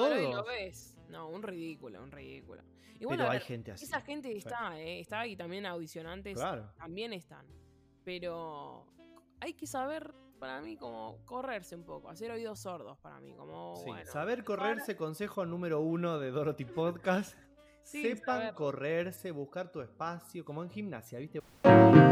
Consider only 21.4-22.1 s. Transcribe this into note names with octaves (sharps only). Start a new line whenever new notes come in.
A2 F#3 A#3 C#4
C3 D#3 A#3